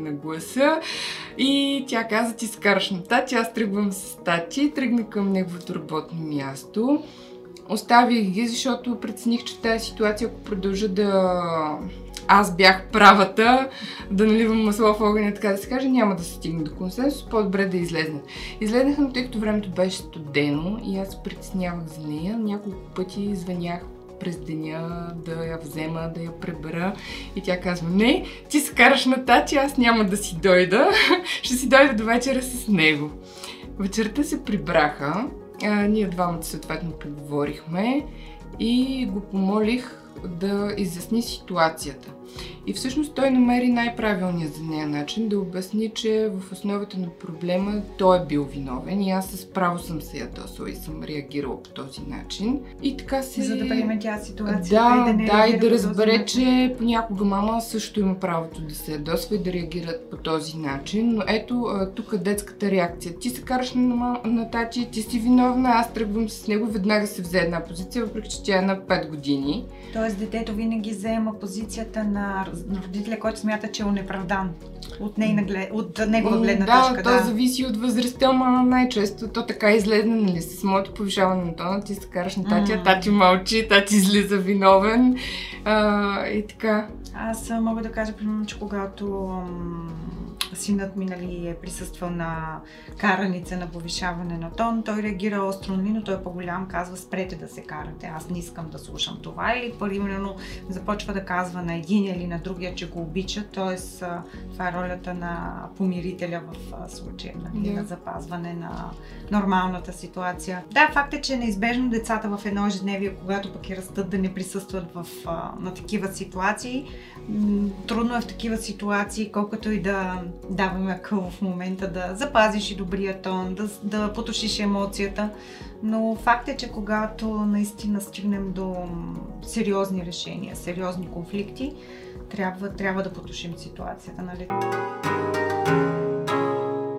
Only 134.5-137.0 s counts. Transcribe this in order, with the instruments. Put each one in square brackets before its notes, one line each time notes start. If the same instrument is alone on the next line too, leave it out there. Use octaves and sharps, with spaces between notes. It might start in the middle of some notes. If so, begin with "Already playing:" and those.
Already playing: [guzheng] A#2 G3 B3
C#5
G#4 B4
G2 D#3 G#3 B3 E4
G4 A#4
G4
E2 C#3 E3 G#3
A#2 G#3 C#4 E4 G#4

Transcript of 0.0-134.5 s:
на гласа. И тя каза, ти скараш на тати, аз тръгвам с тати, тръгна към неговото работно място. Оставих ги, защото прецених, че тази ситуация, ако продължа да аз бях правата да наливам масло в огъня, така да се каже, няма да се стигне до консенсус, по-добре да излезнат. Излезнаха, но тъй като времето беше студено и аз притеснявах за нея, няколко пъти звънях през деня да я взема, да я пребера. И тя казва, не, ти се караш на тати, аз няма да си дойда. Ще си дойда до вечера с него. Вечерта се прибраха. А, ние двамата съответно поговорихме и го помолих да изясни ситуацията. И всъщност той намери най-правилният за нея начин да обясни, че в основата на проблема той е бил виновен и аз с право съм се ядосала и съм реагирала по този начин. И така се... За да приеме тя ситуацията да, и да не Да, и да разбере, че понякога мама също има правото да се ядосва и да реагират по този начин. Но ето тук е детската реакция. Ти се караш на, на тати, ти си виновна, аз тръгвам с него, веднага се взе една позиция, въпреки че тя е на 5 години. Тоест детето винаги заема позицията на на родителя, който смята, че е унеправдан от, нейна глед... от негова гледна да, точка. Да, то зависи от възрастта, ама най-често то така излезне, нали, с моето повишаване на тона, ти се караш на тати, mm. тати мълчи, тати излиза виновен а, и така. Аз мога да кажа, примерно, че когато синът ми нали, е присъствал на караница на повишаване на тон, той реагира остро, но той е по-голям, казва спрете да се карате, аз не искам да слушам това. Или примерно започва да казва на един или на другия, че го обича, т.е. това е ролята на помирителя в случая, нали, yeah. на запазване на нормалната ситуация. Да, факт е, че е неизбежно децата в едно ежедневие, когато пък и растат да не присъстват в, на такива ситуации, трудно е в такива ситуации, колкото и да даваме акъл в момента да запазиш и добрия тон, да, да потушиш емоцията. Но факт е, че когато наистина стигнем до сериозни решения, сериозни конфликти, трябва, трябва да потушим ситуацията, нали